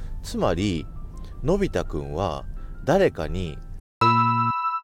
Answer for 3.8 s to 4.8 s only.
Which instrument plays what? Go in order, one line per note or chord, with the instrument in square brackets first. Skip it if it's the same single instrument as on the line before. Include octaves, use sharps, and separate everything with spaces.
[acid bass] A#2 [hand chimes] B5 [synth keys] E6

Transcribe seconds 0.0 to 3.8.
つまりのび太くんは誰かに